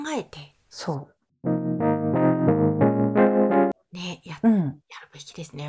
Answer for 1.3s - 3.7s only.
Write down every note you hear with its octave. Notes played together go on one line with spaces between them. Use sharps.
C3 F3 A#3 D#4
G#2 D#3 A#3 D#4
C3 F3 C4 D#4
G#2 D#3 A#3
A#2 G#3 C#4
G#3 C4 F4 C5
G3 C#4 F4 G#4 C#5